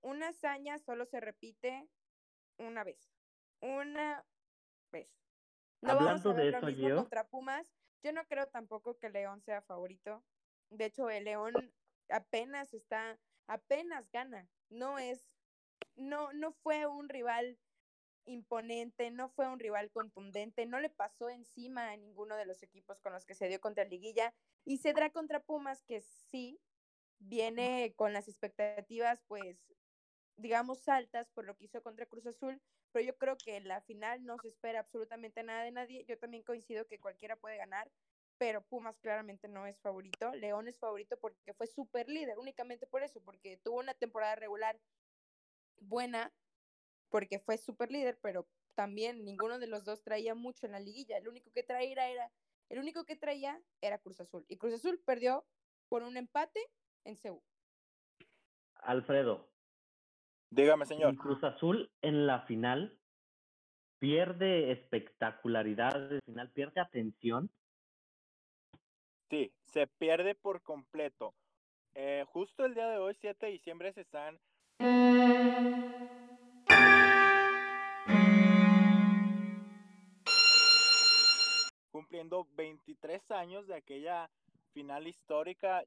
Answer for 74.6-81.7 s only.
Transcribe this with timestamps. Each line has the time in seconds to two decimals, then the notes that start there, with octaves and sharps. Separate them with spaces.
74.81 B3
76.70 G4 G#6 A6 D7
78.07 F#3 G#3
80.28 F6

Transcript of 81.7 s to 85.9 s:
cumpliendo 23 años de aquella final histórica,